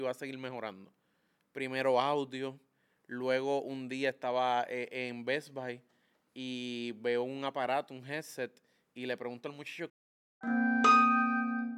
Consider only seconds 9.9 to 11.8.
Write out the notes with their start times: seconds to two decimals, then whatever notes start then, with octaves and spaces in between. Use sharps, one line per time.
10.43 A#3 C4 G5
10.84 D#6